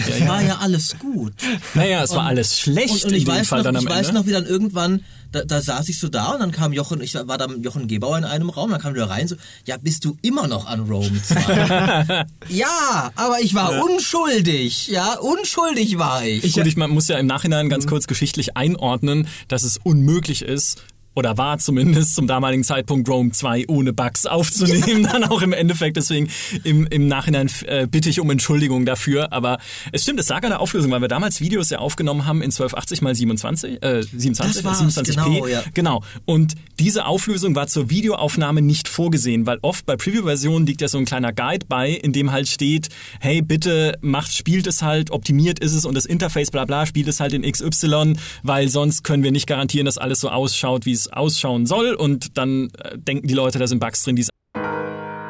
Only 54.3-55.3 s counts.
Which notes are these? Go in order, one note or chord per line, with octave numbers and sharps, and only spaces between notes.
G#2 D#3 B4
A#4
B4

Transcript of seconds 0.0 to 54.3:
Es ja, war ja. ja alles gut. Naja, es und, war alles schlecht und, und ich weiß Fall noch, Ich weiß noch, wie dann irgendwann, da, da saß ich so da und dann kam Jochen, ich war da mit Jochen Gebauer in einem Raum, dann kam der rein so, ja, bist du immer noch an Rome 2? ja, aber ich war ja. unschuldig, ja, unschuldig war ich. ich. Und ich man muss ja im Nachhinein ganz mhm. kurz geschichtlich einordnen, dass es unmöglich ist, oder war zumindest zum damaligen Zeitpunkt Rome 2 ohne Bugs aufzunehmen, dann auch im Endeffekt. Deswegen im, im Nachhinein äh, bitte ich um Entschuldigung dafür. Aber es stimmt, es lag an der Auflösung, weil wir damals Videos ja aufgenommen haben in 1280 mal 27, äh, 27, das 27p. Genau, ja. genau. Und diese Auflösung war zur Videoaufnahme nicht vorgesehen, weil oft bei Preview-Versionen liegt ja so ein kleiner Guide bei, in dem halt steht, hey, bitte macht, spielt es halt, optimiert ist es und das Interface bla bla, spielt es halt in XY, weil sonst können wir nicht garantieren, dass alles so ausschaut, wie es ausschauen soll und dann äh, denken die Leute, da sind Bugs drin, die es